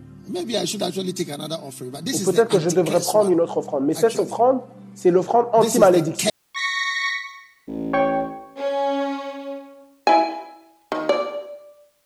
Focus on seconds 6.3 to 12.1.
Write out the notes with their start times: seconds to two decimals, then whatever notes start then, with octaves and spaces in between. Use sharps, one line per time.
6.55 C#6 A#6 B6 C#7
7.67 A1
7.93 C#5 G5 C#6
8.58 C#4
10.07 E4 G#5
10.92 D#3
11.09 D5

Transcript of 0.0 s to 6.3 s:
Ou peut-être que je devrais prendre une autre offrande. Mais cette offrande, c'est l'offrande anti-malédiction.